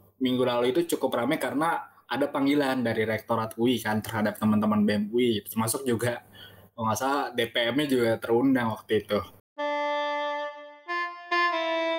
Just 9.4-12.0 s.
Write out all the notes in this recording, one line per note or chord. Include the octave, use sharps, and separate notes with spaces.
D4
F4
F4
E4